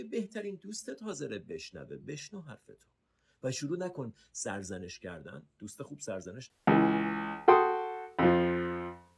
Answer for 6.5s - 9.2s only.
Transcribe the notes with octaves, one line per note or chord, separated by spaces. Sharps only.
C#2 E3
F#4 A4 G5 C6 D#6
F2 F3